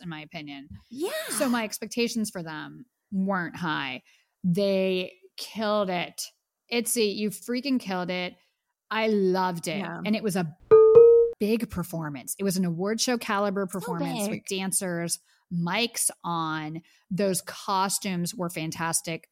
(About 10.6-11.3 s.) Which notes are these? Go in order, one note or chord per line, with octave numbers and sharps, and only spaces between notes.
A4
A#4